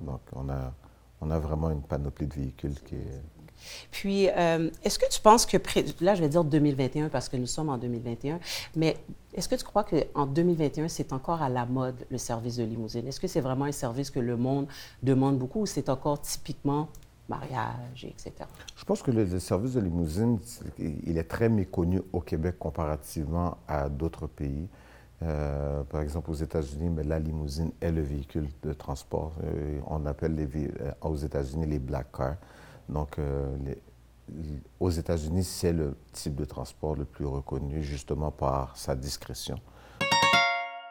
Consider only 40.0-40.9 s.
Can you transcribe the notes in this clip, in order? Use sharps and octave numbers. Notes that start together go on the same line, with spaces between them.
C#5
A#5
C#5
F5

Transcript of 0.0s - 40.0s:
Donc, on a on a vraiment une panoplie de véhicules qui est... Puis, euh, est-ce que tu penses que, là, je vais dire 2021 parce que nous sommes en 2021, mais est-ce que tu crois qu'en 2021, c'est encore à la mode le service de limousine? Est-ce que c'est vraiment un service que le monde demande beaucoup ou c'est encore typiquement mariage, etc. Je pense que le, service de limousine, il est très méconnu au Québec comparativement à d'autres pays. Euh, par exemple, aux États-Unis, mais la limousine est le véhicule de transport. Euh, on appelle euh, aux États-Unis les black cars. Donc, aux États-Unis, c'est le type de transport le plus reconnu justement par sa discrétion,